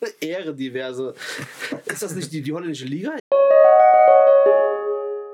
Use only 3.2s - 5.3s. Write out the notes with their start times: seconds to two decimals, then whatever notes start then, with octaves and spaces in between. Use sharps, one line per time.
3.32 C#5
3.51 D#5
3.64 F#5
3.80 F#5
3.94 D#5
4.08 C#5
4.27 C#5
4.46 G#4